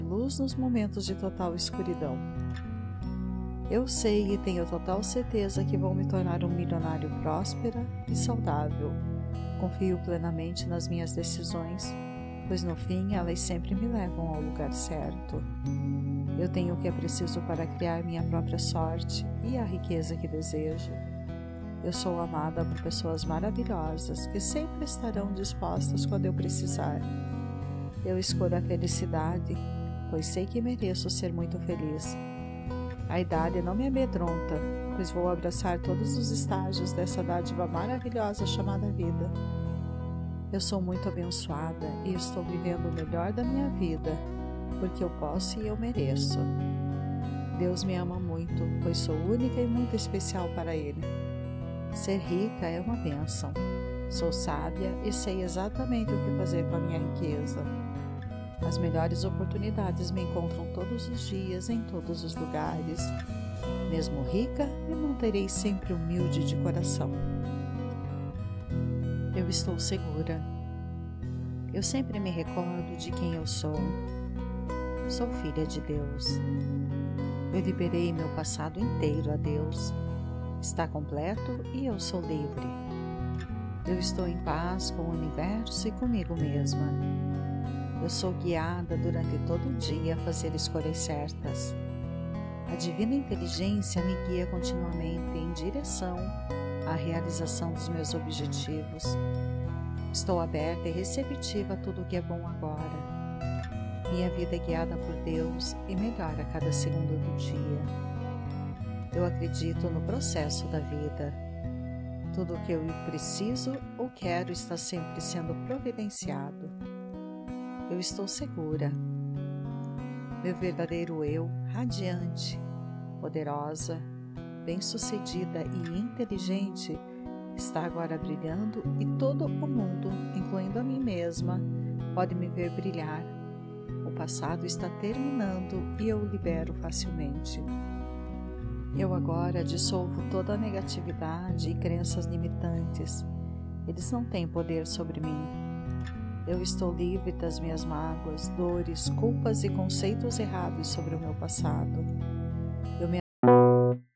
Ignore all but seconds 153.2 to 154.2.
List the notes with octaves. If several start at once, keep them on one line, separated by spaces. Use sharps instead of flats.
B2 B3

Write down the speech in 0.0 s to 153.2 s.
luz nos momentos de total escuridão. Eu sei e tenho total certeza que vou me tornar um milionário próspera e saudável Confio plenamente nas minhas decisões, pois no fim elas sempre me levam ao lugar certo. Eu tenho o que é preciso para criar minha própria sorte e a riqueza que desejo. Eu sou amada por pessoas maravilhosas que sempre estarão dispostas quando eu precisar. Eu escolho a felicidade, pois sei que mereço ser muito feliz. A idade não me amedronta, pois vou abraçar todos os estágios dessa dádiva maravilhosa chamada vida. Eu sou muito abençoada e estou vivendo o melhor da minha vida, porque eu posso e eu mereço. Deus me ama muito, pois sou única e muito especial para Ele. Ser rica é uma bênção. Sou sábia e sei exatamente o que fazer com a minha riqueza. As melhores oportunidades me encontram todos os dias, em todos os lugares. Mesmo rica, me manterei sempre humilde de coração. Eu estou segura. Eu sempre me recordo de quem eu sou. Sou filha de Deus. Eu liberei meu passado inteiro a Deus. Está completo e eu sou livre. Eu estou em paz com o universo e comigo mesma. Eu sou guiada durante todo o dia a fazer escolhas certas. A divina inteligência me guia continuamente em direção à realização dos meus objetivos. Estou aberta e receptiva a tudo o que é bom agora. Minha vida é guiada por Deus e melhora a cada segundo do dia. Eu acredito no processo da vida. Tudo o que eu preciso ou quero está sempre sendo providenciado. Eu estou segura. Meu verdadeiro eu, radiante, poderosa, bem-sucedida e inteligente, está agora brilhando e todo o mundo, incluindo a mim mesma, pode me ver brilhar. O passado está terminando e eu o libero facilmente. Eu agora dissolvo toda a negatividade e crenças limitantes. Eles não têm poder sobre mim. Eu estou livre das minhas mágoas, dores, culpas e conceitos errados sobre o meu passado. Eu me